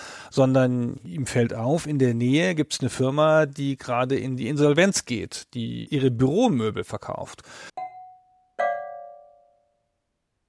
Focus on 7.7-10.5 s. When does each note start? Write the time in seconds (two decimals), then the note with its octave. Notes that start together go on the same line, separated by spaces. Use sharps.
7.77 F#5
8.59 C#5 D5 F5 F#5 D6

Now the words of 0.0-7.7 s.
sondern ihm fällt auf, in der Nähe gibt es eine Firma, die gerade in die Insolvenz geht, die ihre Büromöbel verkauft.